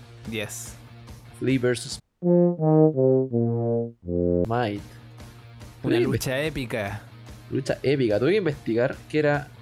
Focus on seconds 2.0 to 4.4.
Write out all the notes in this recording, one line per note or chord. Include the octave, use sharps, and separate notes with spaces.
F3
D#3
C3
A#2
F2